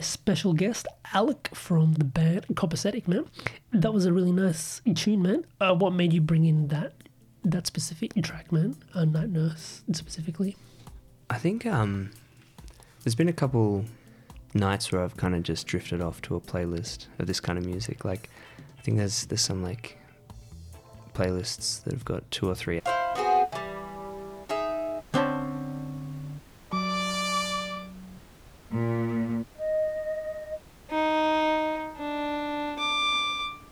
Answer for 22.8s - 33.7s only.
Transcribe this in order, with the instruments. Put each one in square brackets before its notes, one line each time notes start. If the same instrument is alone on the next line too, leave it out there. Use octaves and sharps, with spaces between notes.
[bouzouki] E4 C5 F5
B3 C4 F#4 G#4
E3 G3
D#4 G#4 E5
[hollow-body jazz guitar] D3 C4 C#4 A5
[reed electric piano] F#3 [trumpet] D5 [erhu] D6
[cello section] A#2
[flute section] D#5
[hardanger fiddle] D#4
D4
D6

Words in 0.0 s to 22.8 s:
special guest, Alec from the band Copacetic, man. That was a really nice tune, man. Uh, what made you bring in that that specific track, man? Uh, Night Nurse specifically. I think um, there's been a couple nights where I've kind of just drifted off to a playlist of this kind of music. Like, I think there's there's some like playlists that have got two or three